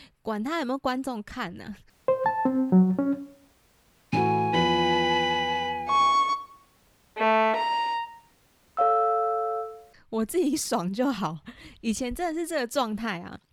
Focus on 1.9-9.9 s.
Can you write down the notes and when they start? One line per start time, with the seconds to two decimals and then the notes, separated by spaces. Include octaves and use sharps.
2.08 C5
2.26 A5
2.45 C4
2.72 F#3
2.99 C#4
4.13 A2 E3 F#4 G#5
4.53 E2 F3 F4 B4 B5
5.89 C#6
7.17 A3
7.56 A#5
8.77 A4 C#5 F5 E6